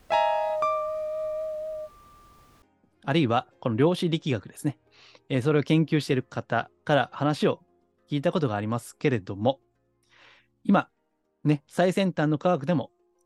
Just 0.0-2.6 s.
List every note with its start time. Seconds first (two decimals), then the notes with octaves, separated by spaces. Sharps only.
0.10 D#5 E5 G#5 A#5
0.62 D6